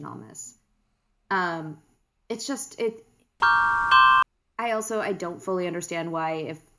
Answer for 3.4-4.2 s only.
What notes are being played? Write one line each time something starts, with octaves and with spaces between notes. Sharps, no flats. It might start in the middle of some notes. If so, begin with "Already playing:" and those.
A#5 C#6 D6 F6 G6
C6 D6 G6 E7 G7